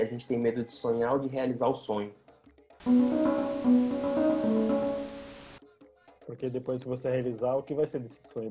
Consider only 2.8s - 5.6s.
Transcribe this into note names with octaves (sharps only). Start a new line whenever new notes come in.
B3
C#4
D#4
C#4
C#4
B3
C#4
C#4
D#4
C#4
A3
C#4
C#4
C#4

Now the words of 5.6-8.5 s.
Porque depois que você realizar, o que vai ser desse sonho?